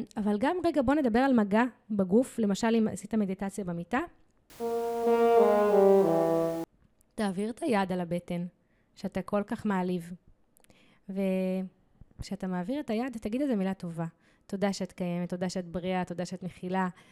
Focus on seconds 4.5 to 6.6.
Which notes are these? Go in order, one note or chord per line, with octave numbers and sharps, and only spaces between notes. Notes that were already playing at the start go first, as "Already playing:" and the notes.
A#3
A#3
G#3
G3
E3